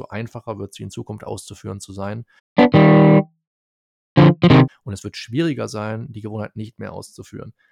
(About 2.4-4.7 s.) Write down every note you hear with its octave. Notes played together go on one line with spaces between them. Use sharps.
B3 D4
D#3 G3
D3 F3
F3
C3 D#3